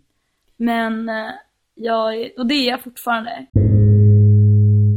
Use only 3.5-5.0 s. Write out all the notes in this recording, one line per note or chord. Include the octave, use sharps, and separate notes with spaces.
G#2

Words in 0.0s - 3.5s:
Men eh, jag, och det är jag fortfarande.